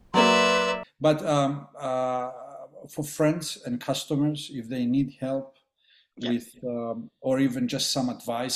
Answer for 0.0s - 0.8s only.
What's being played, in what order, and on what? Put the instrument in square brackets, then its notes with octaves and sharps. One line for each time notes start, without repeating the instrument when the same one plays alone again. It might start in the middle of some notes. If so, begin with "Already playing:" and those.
[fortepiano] F#3 A#3 [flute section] B4 C6 [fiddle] D5 E5